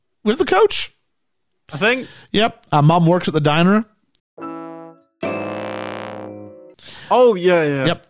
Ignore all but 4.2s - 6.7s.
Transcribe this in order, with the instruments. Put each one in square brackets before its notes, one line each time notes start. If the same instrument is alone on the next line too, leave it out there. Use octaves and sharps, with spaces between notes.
[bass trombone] E3 [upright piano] C#4 E4 E6
[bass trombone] B1 [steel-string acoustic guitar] G#2 [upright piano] D#3 E3 F#3 [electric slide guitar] C5 D5 E5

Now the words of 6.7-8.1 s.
Oh yeah, yeah. Yep.